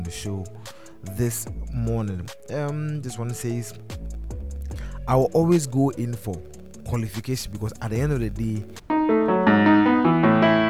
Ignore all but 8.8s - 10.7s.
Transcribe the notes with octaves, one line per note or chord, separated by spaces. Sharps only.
D#4
A3
F#3
G#2
D#4
B3
E3
A2
E4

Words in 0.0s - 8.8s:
the show this morning. Um, this one says, I will always go in for qualification because at the end of the day,